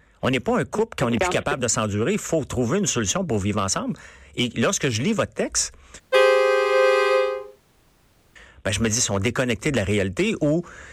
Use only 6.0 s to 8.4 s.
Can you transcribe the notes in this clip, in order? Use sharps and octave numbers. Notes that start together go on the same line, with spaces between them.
G4 G#4 C5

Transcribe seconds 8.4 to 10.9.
ben, je me dis, ils sont déconnectés de la réalité où tu